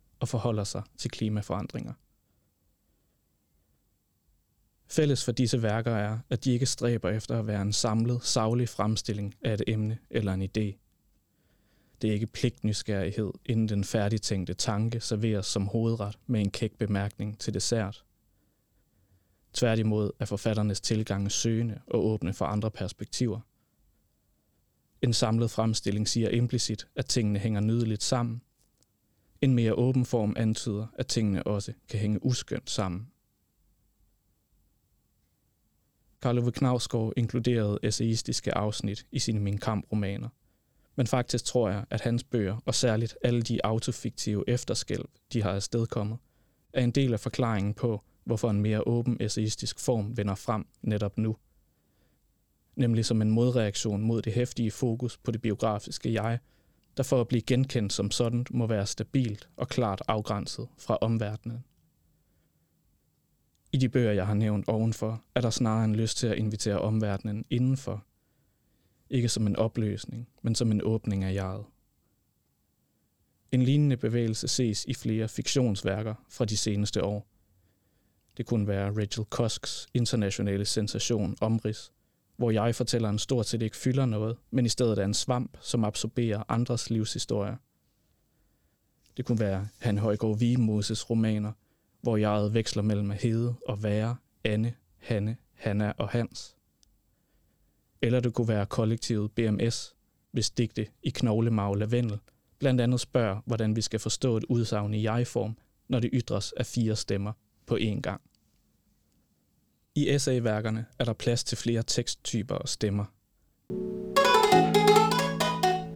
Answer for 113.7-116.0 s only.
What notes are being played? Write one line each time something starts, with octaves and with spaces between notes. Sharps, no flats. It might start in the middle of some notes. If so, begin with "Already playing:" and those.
Already playing: B2 F#3 A3
C#5
B4
A4
G#4
E3 A3 C#4 F#4
G#4
G#4
A4
B4
C#5
B4 D#5
F#4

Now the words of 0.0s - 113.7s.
og forholder sig til klimaforandringer. Fælles for disse værker er, at de ikke stræber efter at være en samlet, savlig fremstilling af et emne eller en idé. Det er ikke pligtnysgerrighed, inden den færdigtænkte tanke serveres som hovedret med en kæk bemærkning til dessert. Tværtimod er forfatternes tilgang søgende og åbne for andre perspektiver. En samlet fremstilling siger implicit, at tingene hænger nydeligt sammen. En mere åben form antyder, at tingene også kan hænge uskønt sammen. Karl Ove Knavsgaard inkluderede essayistiske afsnit i sine Min Kamp-romaner. Men faktisk tror jeg, at hans bøger, og særligt alle de autofiktive efterskælv, de har afstedkommet, er en del af forklaringen på, hvorfor en mere åben essayistisk form vender frem netop nu. Nemlig som en modreaktion mod det hæftige fokus på det biografiske jeg, der for at blive genkendt som sådan må være stabilt og klart afgrænset fra omverdenen. I de bøger, jeg har nævnt ovenfor, er der snarere en lyst til at invitere omverdenen indenfor. Ikke som en opløsning, men som en åbning af jeget. En lignende bevægelse ses i flere fiktionsværker fra de seneste år. Det kunne være Rachel Kosks internationale sensation Omris, hvor jeg fortæller en stort set ikke fylder noget, men i stedet er en svamp, som absorberer andres livshistorier. Det kunne være Han Højgaard Vimoses romaner, hvor jeg veksler mellem hede og være, Anne, Hanne, Hanna og Hans. Eller det kunne være kollektivet BMS, hvis digte i knoglemag lavendel blandt andet spørger, hvordan vi skal forstå et udsagn i jeg-form, når det ytres af fire stemmer på én gang. I essayværkerne er der plads til flere teksttyper og stemmer.